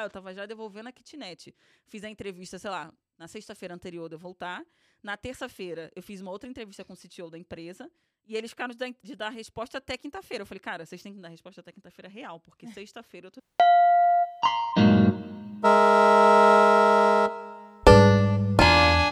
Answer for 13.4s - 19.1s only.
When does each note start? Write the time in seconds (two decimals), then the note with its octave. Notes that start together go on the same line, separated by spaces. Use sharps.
13.60 F5
14.43 A#5 C6
14.76 G2 A#2 F#3 G#3 A#3 D#4
15.64 G#3 A#4 E5
17.87 G#2 G3 D4 G#4 B4
18.59 E2 A#3 D4 F4 G#5